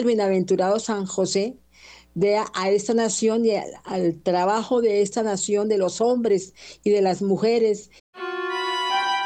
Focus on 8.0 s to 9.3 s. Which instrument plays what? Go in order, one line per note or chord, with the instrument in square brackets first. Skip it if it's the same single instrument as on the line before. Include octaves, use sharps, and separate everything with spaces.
[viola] F4 F#4
[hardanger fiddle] B5
[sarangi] G5